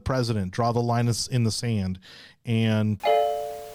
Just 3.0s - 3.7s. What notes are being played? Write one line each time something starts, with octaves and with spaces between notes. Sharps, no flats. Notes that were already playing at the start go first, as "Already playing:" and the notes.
A4 D5 F5 G#5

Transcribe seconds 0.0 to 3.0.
president, draw the line in the sand, and